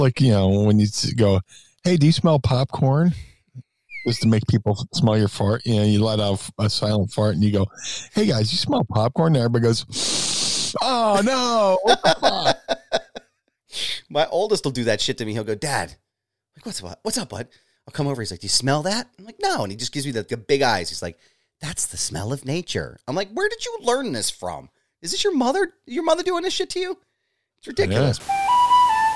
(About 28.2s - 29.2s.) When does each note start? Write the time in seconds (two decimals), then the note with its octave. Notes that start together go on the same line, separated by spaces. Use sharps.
28.29 G5
28.48 B5
28.69 B5
28.89 A5